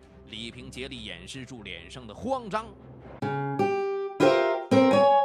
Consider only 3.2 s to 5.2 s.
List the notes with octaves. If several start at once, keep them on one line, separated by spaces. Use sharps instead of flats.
C#3
G4
E4 F4 G4 A#4 C5 E5
C4 A#4 C5
C#5 G#5